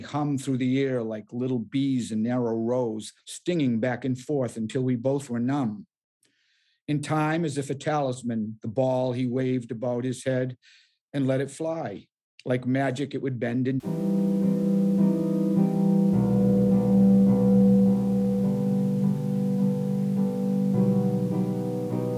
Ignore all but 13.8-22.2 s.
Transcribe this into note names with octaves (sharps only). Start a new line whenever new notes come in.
E3 G3 C4 D#4 G4
E3 G3 C4 D#4 G4
E3 G3 C4 D#4 G4
E3 G3 C4 D#4 G4
C2 B2 G3
C2 B2 G3
C2 B2 G3
C2 B2 G3
D3 G3 B3
D3 G3 B3
D3 G3 B3
D3 G3 B3
B2 F#3 B3 D#4 G4
B2 F#3 B3 D#4 G4
B2 F#3 B3 D#4 G4